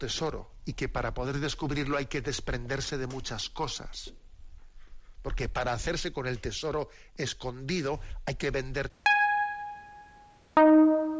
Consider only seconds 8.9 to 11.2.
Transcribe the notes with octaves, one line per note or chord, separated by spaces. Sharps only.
G#5
D#4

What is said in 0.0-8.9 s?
tesoro y que para poder descubrirlo hay que desprenderse de muchas cosas. Porque para hacerse con el tesoro escondido hay que vender